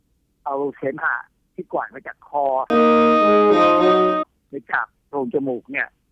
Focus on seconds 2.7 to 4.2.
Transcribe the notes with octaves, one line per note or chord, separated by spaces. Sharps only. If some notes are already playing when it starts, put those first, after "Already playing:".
Already playing: A#3 D#4
G#3
F3 D#4
F#3 D#4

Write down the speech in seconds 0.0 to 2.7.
เอาเสมหะที่กวาดมาจากคอ